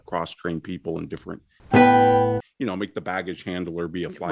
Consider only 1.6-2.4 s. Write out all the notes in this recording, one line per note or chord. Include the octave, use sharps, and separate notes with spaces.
A2 B3 B4 G5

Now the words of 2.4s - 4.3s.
you know, make the baggage handler be a flight